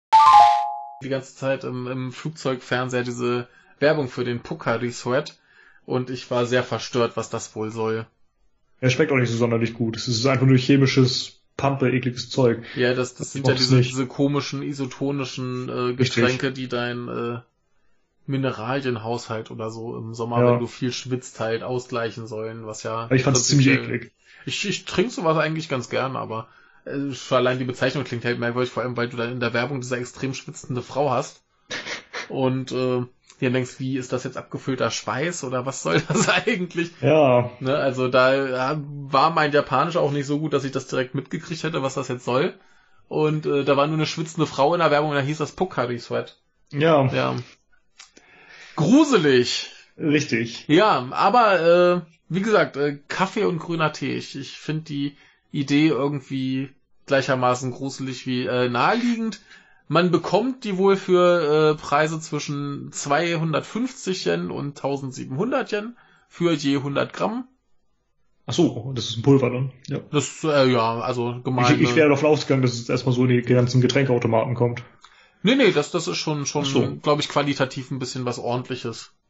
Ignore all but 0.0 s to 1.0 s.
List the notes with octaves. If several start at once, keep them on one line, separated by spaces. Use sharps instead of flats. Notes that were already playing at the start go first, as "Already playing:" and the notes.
A5
D6
C6
G#5
F5